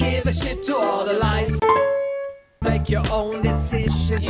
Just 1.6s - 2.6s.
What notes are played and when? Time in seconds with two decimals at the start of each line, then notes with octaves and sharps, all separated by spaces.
1.62 A4
1.69 C6
1.76 C#5